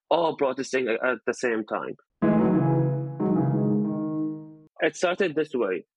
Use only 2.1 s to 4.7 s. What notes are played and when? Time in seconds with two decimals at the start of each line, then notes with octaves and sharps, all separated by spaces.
2.22 E3 G#3 A3
2.39 D#3 F#3
2.55 C#3 E3
3.20 D#3 F#3 G#3
3.36 C#3 E3
3.52 D#3 G#3
3.85 D#3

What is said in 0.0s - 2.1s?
all protesting at the same time.